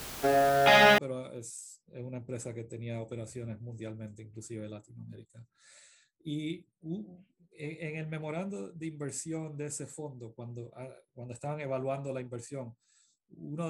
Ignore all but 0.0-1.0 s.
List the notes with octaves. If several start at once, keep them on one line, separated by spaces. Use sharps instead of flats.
C#3
G#4 D#5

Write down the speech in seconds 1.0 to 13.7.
pero es, es, una empresa que tenía operaciones mundialmente, inclusive en Latinoamérica. Y en, el memorando de inversión de ese fondo, cuando, ah, cuando estaban evaluando la inversión, uno